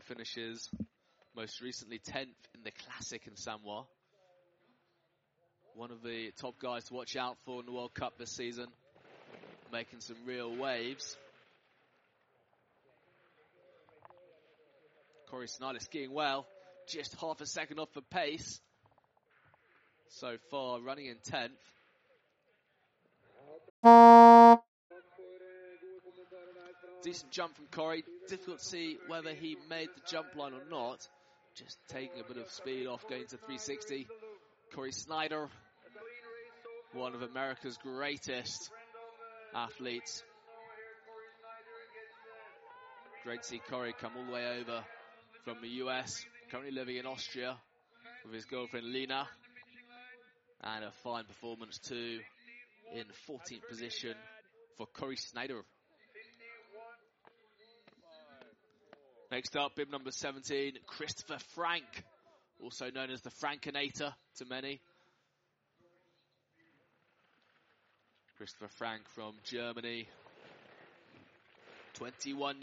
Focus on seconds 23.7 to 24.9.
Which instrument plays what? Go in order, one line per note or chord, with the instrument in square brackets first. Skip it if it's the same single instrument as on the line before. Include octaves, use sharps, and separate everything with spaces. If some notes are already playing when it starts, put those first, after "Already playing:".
[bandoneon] A#3